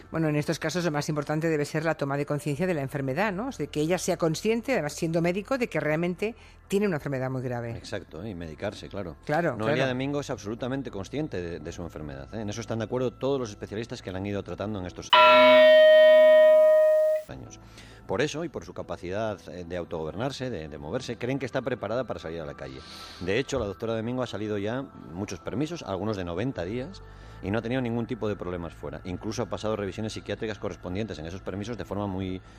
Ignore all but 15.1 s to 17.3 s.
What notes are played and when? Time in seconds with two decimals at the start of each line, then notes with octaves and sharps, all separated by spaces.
15.14 D#5 B5